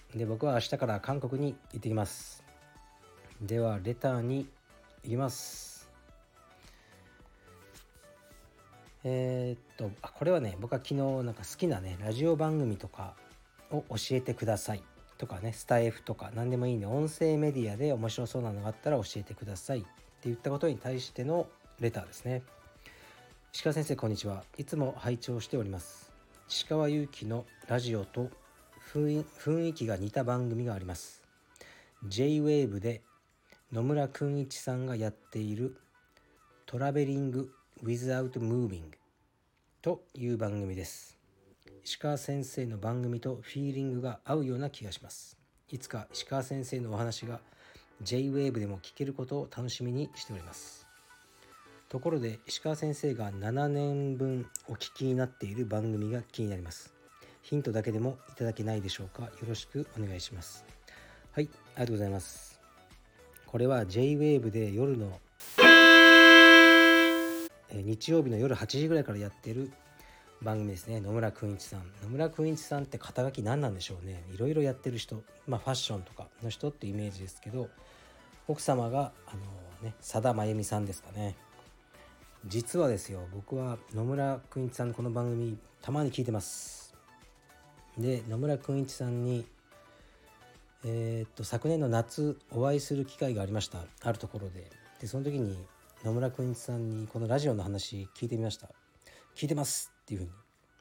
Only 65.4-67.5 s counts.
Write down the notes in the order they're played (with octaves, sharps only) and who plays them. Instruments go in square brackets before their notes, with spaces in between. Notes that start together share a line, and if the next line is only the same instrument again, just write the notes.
[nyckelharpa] E4 C5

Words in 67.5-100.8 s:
日曜日の夜8時ぐらいからやってる 番組ですね。野村くんいちさん。野村くんいちさんって肩書き何なんでしょうね。いろいろやってる人。まあファッションとかの人ってイメージですけど奥様があのね佐田真由美さんですかね。実はですよ僕は野村くんいちさんのこの番組たまに聞いてます。で野村くんいちさんにえー、っと昨年の夏お会いする機会がありました。あるところで。でその時に野村くんいちさんにこのラジオの話聞いてみました。聞いてますっていうふうに。